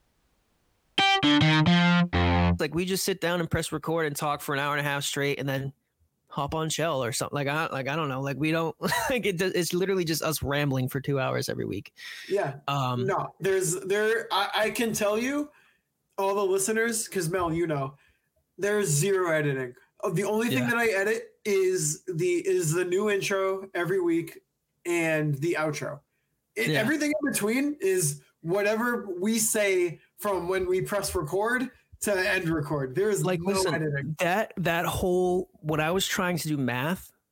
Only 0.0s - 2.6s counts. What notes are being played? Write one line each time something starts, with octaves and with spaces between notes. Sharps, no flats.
G4
D3
D#3
F3
F2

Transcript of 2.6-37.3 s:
Like we just sit down and press record and talk for an hour and a half straight and then hop on shell or something like I like I don't know like we don't like it does, it's literally just us rambling for 2 hours every week. Yeah. Um No, there's there. I, I can tell you, all the listeners, because Mel, you know, there's zero editing. Uh, The only thing Yeah. that I edit is the is the new intro every week and the outro. It, Yeah. Everything in between is whatever we say from when we press record to end record. There's like no listen editing. that that whole when i was trying to do math